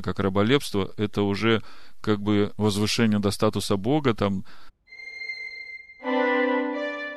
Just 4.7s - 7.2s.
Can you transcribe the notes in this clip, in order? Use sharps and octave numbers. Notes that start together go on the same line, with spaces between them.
C7
C4 D4 B4 B5
D5